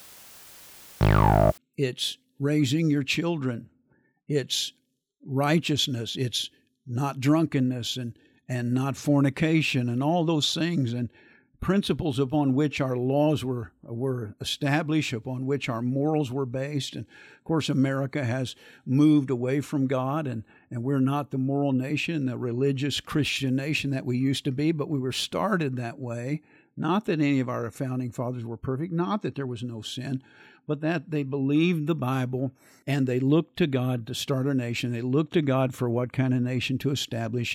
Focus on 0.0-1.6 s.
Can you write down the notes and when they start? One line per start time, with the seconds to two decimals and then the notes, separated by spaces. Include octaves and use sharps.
1.01 G#1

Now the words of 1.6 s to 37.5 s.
It's raising your children. It's righteousness. It's not drunkenness and, and not fornication and all those things. And principles upon which our laws were were established, upon which our morals were based. And of course, America has moved away from God, and and we're not the moral nation, the religious Christian nation that we used to be, but we were started that way. Not that any of our founding fathers were perfect, not that there was no sin, but that they believed the Bible and they looked to God to start a nation. They looked to God for what kind of nation to establish.